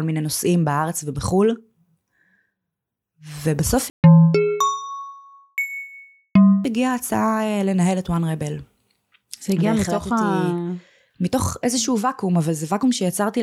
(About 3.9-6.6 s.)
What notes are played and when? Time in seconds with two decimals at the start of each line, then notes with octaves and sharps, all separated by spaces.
4.04 E3
4.34 G#4
4.60 C#6
5.58 C#7
6.35 G3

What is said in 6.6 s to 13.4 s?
הגיעה ההצעה אה, לנהל את וואן רבל. זה הגיע מתוך ה... מתוך איזשהו ואקום, אבל זה ואקום שיצרתי